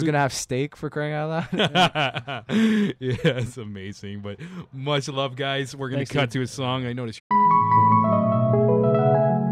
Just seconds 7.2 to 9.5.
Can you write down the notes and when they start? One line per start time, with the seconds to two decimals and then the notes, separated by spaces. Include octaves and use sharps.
7.31 G#3 B5
7.46 E3
7.51 C#6
7.61 A2
7.72 B5
7.77 A2
7.92 A3 C#6
8.04 F#3 E5
8.13 D#5
8.23 B2
8.32 E5
8.38 B2
8.53 A3 G#4
8.69 F#3 B4
8.84 C#3 E5
8.94 E5
8.99 C#3 F#5
9.15 A3 G#5
9.30 F#3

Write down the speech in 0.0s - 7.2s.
gonna have steak for crying out loud. yeah, it's amazing. But much love, guys. We're gonna Thanks, cut dude. to a song. I notice